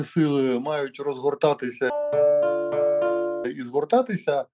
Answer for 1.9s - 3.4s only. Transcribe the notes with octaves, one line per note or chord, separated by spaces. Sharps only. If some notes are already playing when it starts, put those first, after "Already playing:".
Already playing: D4 D5
D3
F4
D3
F4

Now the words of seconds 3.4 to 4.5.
і згортатися,